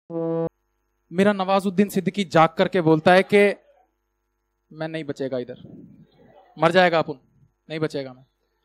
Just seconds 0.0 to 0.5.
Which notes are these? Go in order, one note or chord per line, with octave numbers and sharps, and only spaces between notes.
E3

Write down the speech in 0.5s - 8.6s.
मेरा नवाजुद्दीन सिद्दीकी जाग करके बोलता है कि मैं नहीं बचेगा इधर। मर जाएगा अपन। नहीं बचेगा मैं।